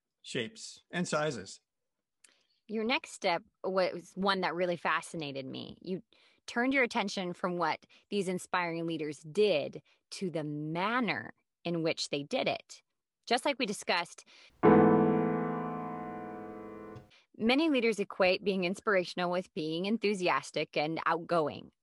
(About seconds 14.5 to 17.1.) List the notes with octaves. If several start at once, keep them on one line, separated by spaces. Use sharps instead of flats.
G#2 E3 A3 B3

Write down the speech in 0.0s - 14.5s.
shapes, and sizes. Your next step was one that really fascinated me. You turned your attention from what these inspiring leaders did to the manner in which they did it. Just like we discussed,